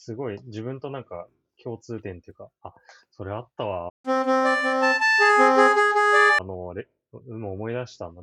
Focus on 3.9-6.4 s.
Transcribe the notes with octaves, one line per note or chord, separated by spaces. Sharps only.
C4
C4
D5
C4
A5
A5
G#4
C4
G#4
G#4
G#4
D5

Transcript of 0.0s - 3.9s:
すごい、自分となんか共通点っていうか、あ、それあったわ。